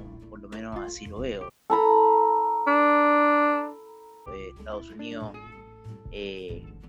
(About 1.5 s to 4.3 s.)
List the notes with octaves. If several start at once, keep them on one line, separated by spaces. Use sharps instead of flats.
A4 A#5 B5
D4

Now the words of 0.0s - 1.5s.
por lo menos así lo veo.